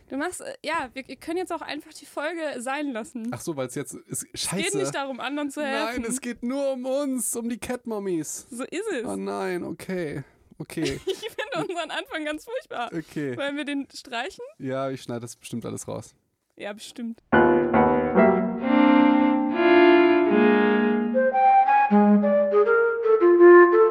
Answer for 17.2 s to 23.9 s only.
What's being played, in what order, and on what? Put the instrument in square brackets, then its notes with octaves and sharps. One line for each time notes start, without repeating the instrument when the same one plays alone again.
[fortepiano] D#2 B3 F4 F#6
D#2 B3 F#5
F#3 G3 A#3 E5
[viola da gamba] A#3 C4 D4
D4 E4 F4
G#3 A#3
[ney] C5
G5
G#5
G#3
D5
G#4
A#4
A4
F4
F4
A4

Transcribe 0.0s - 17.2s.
Du machst, äh, ja, wir können jetzt auch einfach die Folge sein lassen. Ach so, weil es jetzt ist. es Scheiße. geht nicht darum, anderen zu helfen. nein, es geht nur um uns, um die Cat-Mommies. so ist es. Oh nein, okay. Okay, Ich finde unseren Anfang ganz furchtbar. okay. Wollen wir den streichen? Ja, ich schneide das bestimmt alles raus. Ja, bestimmt.